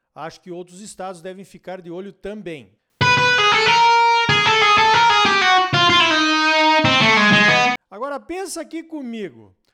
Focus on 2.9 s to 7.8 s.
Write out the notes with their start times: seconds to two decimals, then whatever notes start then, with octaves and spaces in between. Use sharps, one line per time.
3.02 B4
3.18 B4
3.39 G#4
3.52 A4
3.66 A#4
4.30 G#4
4.46 A4
4.62 G#4
4.78 A4
4.94 A#4
5.09 G#4
5.25 G4
5.41 F#4
5.73 F4
5.89 F4
6.00 E4
6.10 D#4
6.85 C4
7.01 A3
7.17 G#3
7.33 G#3
7.49 B3